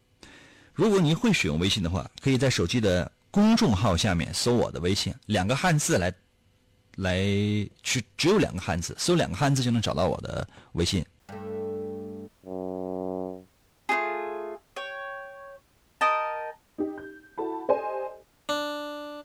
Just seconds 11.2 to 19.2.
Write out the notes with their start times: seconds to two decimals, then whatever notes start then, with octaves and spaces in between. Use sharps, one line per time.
11.29 G2 A3
12.46 F#2
13.89 A3 C#4 F4 G#4
14.76 C#5 G5
16.01 A#4 D#5 G5 A5
16.78 D#4 G4
16.98 G6
17.38 E4 F#4 A4 A5 B5
17.68 G4 A4 C5 D5 D#5 G#5
18.49 D4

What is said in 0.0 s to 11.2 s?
如果您会使用微信的话，可以在手机的公众号下面搜我的微信，两个汉字来，来去只有两个汉字，搜两个汉字就能找到我的微信